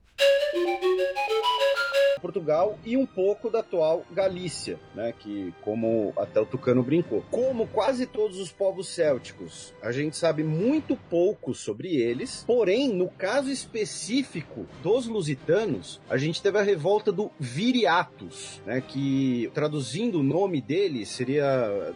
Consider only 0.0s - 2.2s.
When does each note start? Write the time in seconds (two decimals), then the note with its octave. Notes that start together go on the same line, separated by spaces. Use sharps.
0.20 C#5
0.40 D5
0.54 F4
0.67 G5
0.81 F#4
0.98 C#5
1.15 G#5
1.29 A4
1.43 B5
1.59 C#5
1.76 F6
1.93 C#5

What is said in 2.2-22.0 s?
Portugal e um pouco da atual Galícia, né, que como até o Tucano brincou. Como quase todos os povos célticos, a gente sabe muito pouco sobre eles, porém, no caso específico dos lusitanos, a gente teve a revolta do Viriatus, né, que traduzindo o nome dele seria...